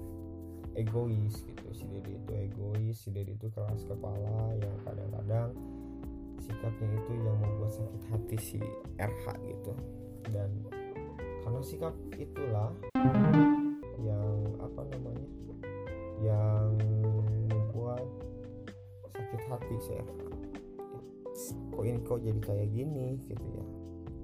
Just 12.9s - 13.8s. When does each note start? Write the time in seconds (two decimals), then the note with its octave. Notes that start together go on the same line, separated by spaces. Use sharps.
12.95 C4
13.05 C3
13.14 G#3
13.24 D#3
13.33 D4